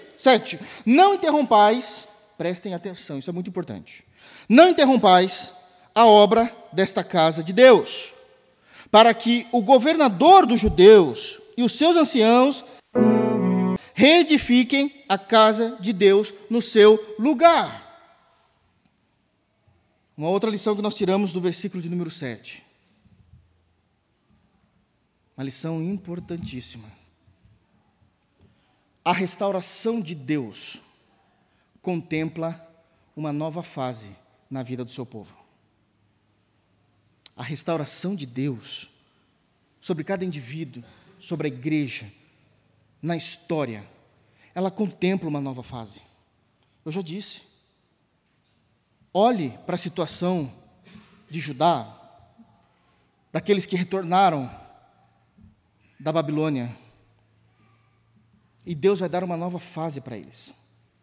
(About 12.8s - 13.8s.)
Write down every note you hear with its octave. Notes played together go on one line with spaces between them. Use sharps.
B2 G#3 A3 B3
F#3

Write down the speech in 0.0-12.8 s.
7. Não interrompais, prestem atenção, isso é muito importante. Não interrompais a obra desta casa de Deus, para que o governador dos judeus e os seus anciãos